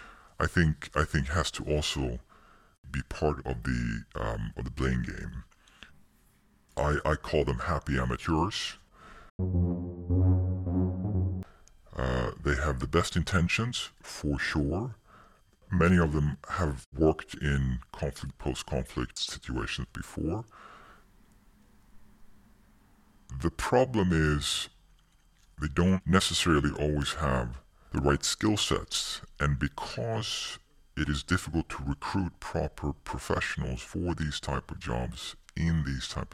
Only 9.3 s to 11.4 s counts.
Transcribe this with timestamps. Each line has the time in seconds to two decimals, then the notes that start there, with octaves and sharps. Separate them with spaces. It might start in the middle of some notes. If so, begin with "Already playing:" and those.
9.39 F#2
9.54 F2
10.10 F2
10.15 F#2
10.66 F2
10.74 F#2
11.04 G#2
11.14 F#2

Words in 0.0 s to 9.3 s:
I think I think has to also be part of the um, of the blame game. I I call them happy amateurs.